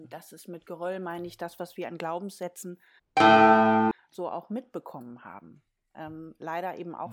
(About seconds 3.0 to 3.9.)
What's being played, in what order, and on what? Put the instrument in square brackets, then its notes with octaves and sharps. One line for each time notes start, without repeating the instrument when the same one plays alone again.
[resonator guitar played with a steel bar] A2 G5